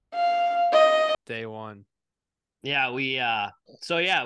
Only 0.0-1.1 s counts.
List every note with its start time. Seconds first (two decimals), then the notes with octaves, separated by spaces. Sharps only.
0.15 F5
0.72 D#5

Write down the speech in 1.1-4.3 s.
day one. Yeah, we uh so yeah,